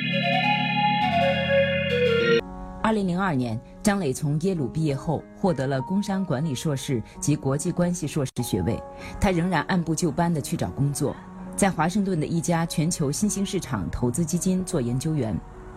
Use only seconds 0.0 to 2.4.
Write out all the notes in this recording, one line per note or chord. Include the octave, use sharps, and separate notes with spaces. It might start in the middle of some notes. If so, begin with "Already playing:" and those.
Already playing: C#3 F3 G#3 B3
C#5
F5
F#5
G#5
F#2 C#3 F3 G#3 F#5
F5
C#5
B4
A#4
D#3 F#3 A#3 F4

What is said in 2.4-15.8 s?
二零零二年，张磊从耶鲁毕业后，获得了工商管理硕士及国际关系硕士学位。他仍然按部就班地去找工作，在华盛顿的一家全球新兴市场投资基金做研究员，